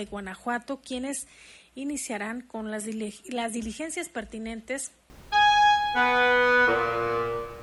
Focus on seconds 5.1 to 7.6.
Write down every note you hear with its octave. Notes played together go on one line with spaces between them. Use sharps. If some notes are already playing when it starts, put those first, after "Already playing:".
G#5
B3
A#2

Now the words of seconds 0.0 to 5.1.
Guanajuato, quienes iniciarán con las, diligencias pertinentes